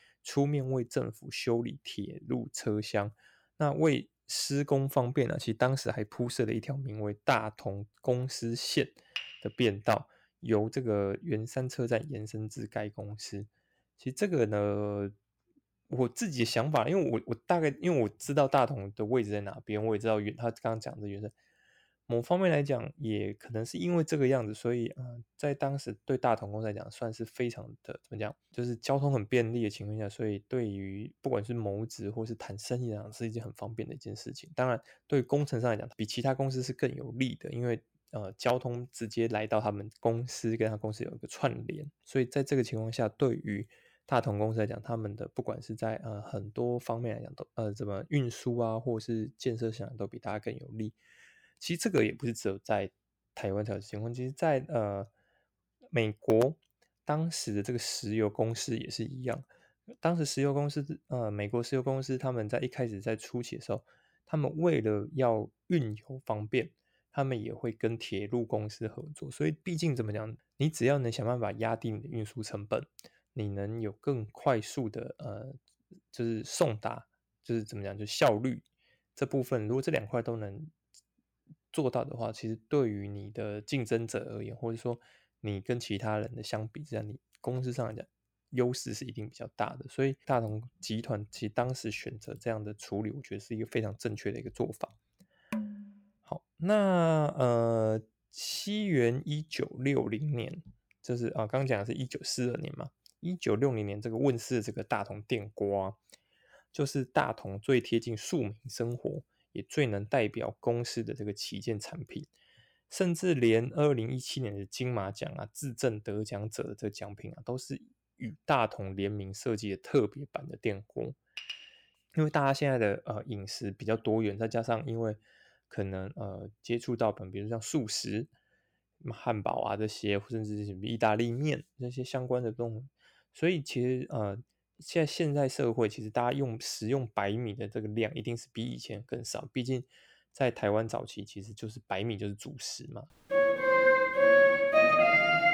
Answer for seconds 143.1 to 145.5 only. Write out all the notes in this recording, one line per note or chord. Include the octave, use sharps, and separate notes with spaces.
C#5
C5
C#5
D#5
F5